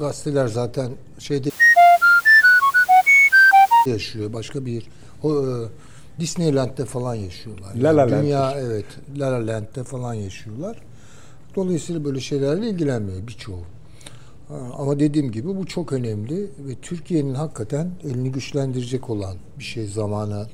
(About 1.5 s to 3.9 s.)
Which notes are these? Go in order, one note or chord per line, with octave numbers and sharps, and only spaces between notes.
A#6
F5
F6
A6
F#6
C#6
F#6
F#5
C#7
G6
G5
A#5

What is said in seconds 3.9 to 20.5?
yaşıyor. Başka bir o, e, Disneyland'de falan yaşıyorlar. La La Land'de. Dünya evet La La Land'de falan yaşıyorlar. Dolayısıyla böyle şeylerle ilgilenmiyor birçoğu. Ama dediğim gibi bu çok önemli ve Türkiye'nin hakikaten elini güçlendirecek olan bir şey zamana